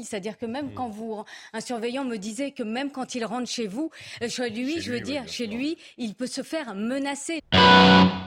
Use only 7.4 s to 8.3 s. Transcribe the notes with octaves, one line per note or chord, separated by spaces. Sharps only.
F#2 B4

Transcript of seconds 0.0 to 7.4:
C'est-à-dire que même quand vous, un surveillant me disait que même quand il rentre chez vous, euh, chez lui, Chez je veux lui, dire, chez lui, il peut se faire menacer,